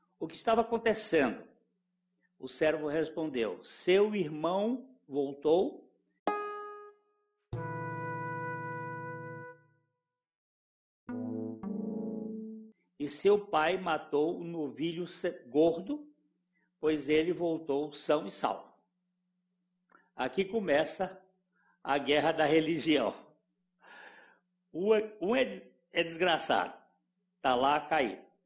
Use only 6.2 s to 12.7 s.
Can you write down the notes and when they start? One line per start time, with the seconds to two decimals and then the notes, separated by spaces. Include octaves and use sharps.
6.27 G#4
7.53 A#2 D3 E3 B4
11.09 A2 B3
11.63 E2 G3 A3 A#3 C#4